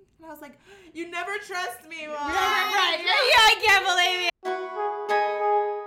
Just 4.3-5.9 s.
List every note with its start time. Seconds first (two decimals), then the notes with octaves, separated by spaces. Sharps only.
4.45 E4 F#4 B4 F#5 C#6
4.77 G#4
5.08 G#4 A4 D#5 G#5 B5
5.39 G#4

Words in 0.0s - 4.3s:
And I was like, "You never trust me, mom. right. Yeah, I can't believe you.